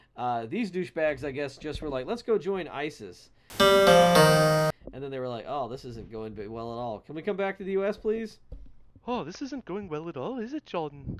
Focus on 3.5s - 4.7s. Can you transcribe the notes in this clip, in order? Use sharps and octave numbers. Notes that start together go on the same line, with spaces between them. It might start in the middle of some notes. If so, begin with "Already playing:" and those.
G3
F3
D#3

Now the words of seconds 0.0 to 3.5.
Uh, these douchebags, I guess, just were like, "Let's go join ISIS,"